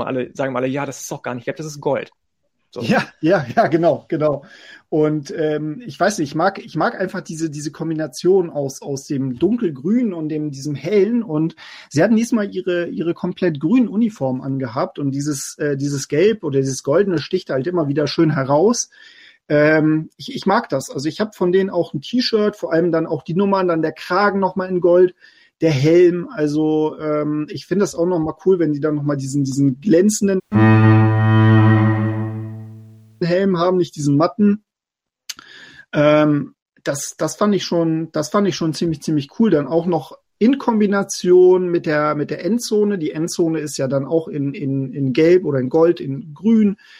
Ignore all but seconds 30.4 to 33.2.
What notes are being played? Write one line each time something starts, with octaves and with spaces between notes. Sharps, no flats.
A2
A2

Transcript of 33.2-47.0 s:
Helm haben, nicht diesen matten. Ähm, das, das fand ich schon, das fand ich schon ziemlich, ziemlich cool. Dann auch noch in Kombination mit der, mit der Endzone. Die Endzone ist ja dann auch in, in, in Gelb oder in Gold, in Grün.